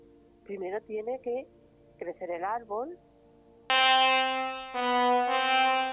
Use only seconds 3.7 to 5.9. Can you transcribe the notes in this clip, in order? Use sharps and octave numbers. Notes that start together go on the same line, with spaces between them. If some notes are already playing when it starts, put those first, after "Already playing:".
Already playing: C4
B3
C4